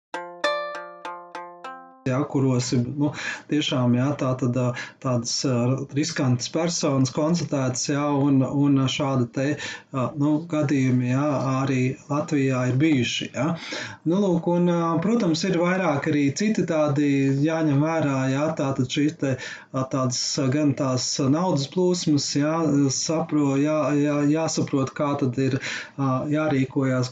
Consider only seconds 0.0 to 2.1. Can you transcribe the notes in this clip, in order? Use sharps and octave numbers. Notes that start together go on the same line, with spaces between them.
F3
F3 D5
F3
F3
F3
C4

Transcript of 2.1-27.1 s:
ja? kuros ir nu, tiešām ja? tātad, tādas riskantas personas konstatētas, ja? un, un šādi te, nu, gadījumi ja? arī Latvijā ir bijuši. Ja? Nu, lūk, un, protams, Protams, ir vairāk arī citi tādi jāņem vērā, jā, tātad šīs te tādas gan tās naudas plūsmas, jā, sapro, jā, jā, jāsaprot, kā tad ir jārīkojās,